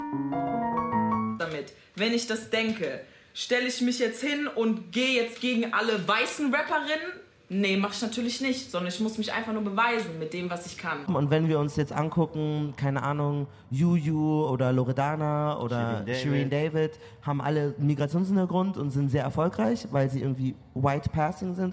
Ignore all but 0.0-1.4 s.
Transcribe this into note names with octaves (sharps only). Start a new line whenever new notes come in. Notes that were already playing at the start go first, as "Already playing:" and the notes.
Already playing: D4 A#5
C#3
E3 F5
F5
A#3
A#5
E3 C#6
A2 A#5
A2 C#6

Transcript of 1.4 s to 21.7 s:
damit, wenn ich das denke? Stelle ich mich jetzt hin und gehe jetzt gegen alle weißen Rapperinnen? Nee, mache ich natürlich nicht, sondern ich muss mich einfach nur beweisen mit dem, was ich kann. Und wenn wir uns jetzt angucken, keine Ahnung, Juju oder Loredana oder Shirin David. Shireen David, haben alle Migrationshintergrund und sind sehr erfolgreich, weil sie irgendwie white passing sind,